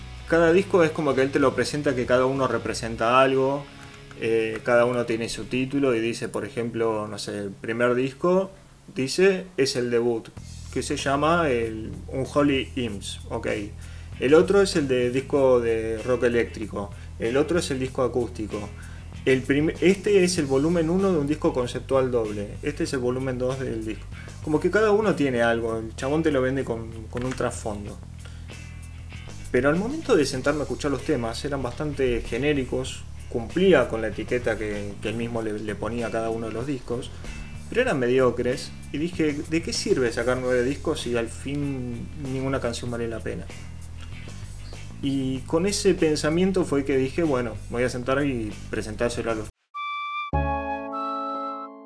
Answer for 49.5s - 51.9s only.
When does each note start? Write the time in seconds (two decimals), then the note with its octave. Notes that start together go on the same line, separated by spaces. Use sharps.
49.75 D6
50.33 D2 A3 C#4 G#5
50.92 E6
51.34 C6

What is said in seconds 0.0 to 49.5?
Cada disco es como que él te lo presenta que cada uno representa algo, eh, cada uno tiene su título y dice, por ejemplo, no sé, el primer disco dice es el debut, que se llama el Unholy Hymns, ok. El otro es el de disco de rock eléctrico, el otro es el disco acústico. El este es el volumen 1 de un disco conceptual doble, este es el volumen 2 del disco. Como que cada uno tiene algo, el chabón te lo vende con, con un trasfondo. Pero al momento de sentarme a escuchar los temas eran bastante genéricos, cumplía con la etiqueta que, que él mismo le, ponía a cada uno de los discos, pero eran mediocres y dije, ¿de qué sirve sacar nueve discos si al fin ninguna canción vale la pena? Y con ese pensamiento fue que dije, bueno, voy a sentar y presentárselo a los